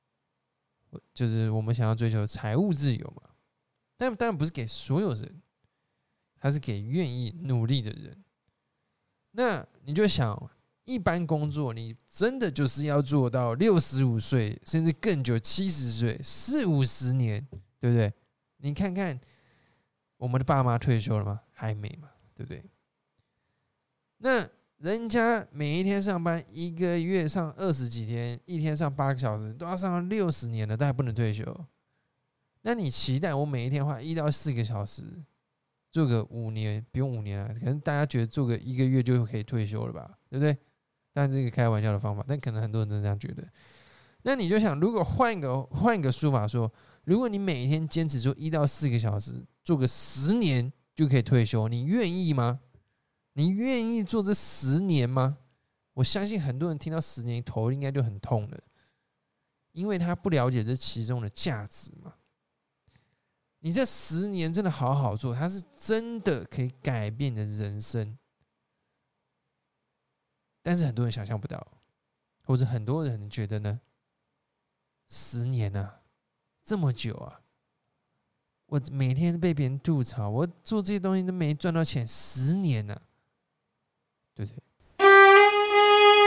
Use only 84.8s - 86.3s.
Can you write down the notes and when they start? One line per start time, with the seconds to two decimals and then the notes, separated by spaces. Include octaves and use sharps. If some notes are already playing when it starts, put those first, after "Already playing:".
85.01 G4
85.36 G#4
85.72 G#4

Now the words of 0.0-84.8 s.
就是我们想要追求财务自由嘛，但当然不是给所有人，还是给愿意努力的人。那你就想，一般工作你真的就是要做到六十五岁，甚至更久，七十岁、四五十年，对不对？你看看我们的爸妈退休了吗？还没嘛，对不对？那。人家每一天上班，一个月上二十几天，一天上八个小时，都要上六十年了，都还不能退休。那你期待我每一天花一到四个小时，做个五年，不用五年啊？可能大家觉得做个一个月就可以退休了吧？对不对？但这个开玩笑的方法，但可能很多人都这样觉得。那你就想，如果换一个换一个说法说，如果你每天坚持做一到四个小时，做个十年就可以退休，你愿意吗？你愿意做这十年吗？我相信很多人听到十年头应该就很痛了，因为他不了解这其中的价值嘛。你这十年真的好好做，它是真的可以改变你的人生，但是很多人想象不到，或者很多人觉得呢，十年啊，这么久啊，我每天被别人吐槽，我做这些东西都没赚到钱，十年呢？对不对，